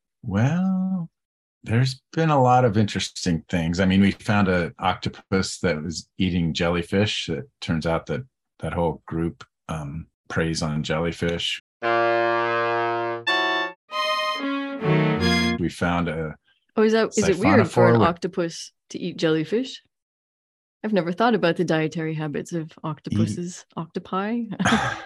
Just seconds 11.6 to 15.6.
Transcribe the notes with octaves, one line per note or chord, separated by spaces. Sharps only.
A#2
F3 E4 F#4 C#5 A5
D#5 C6
C#4
D#3 F#3 A3
F2 A#3 F4 G#6 C7